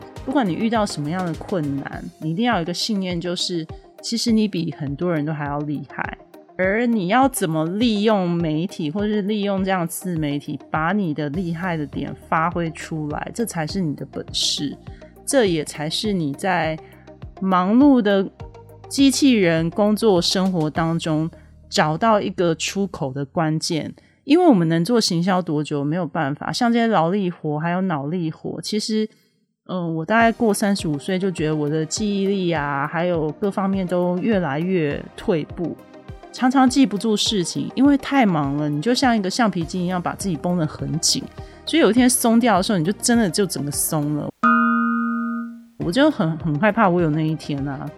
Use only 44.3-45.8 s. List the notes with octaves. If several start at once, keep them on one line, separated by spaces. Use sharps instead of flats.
A#3 D#6 F6 F#6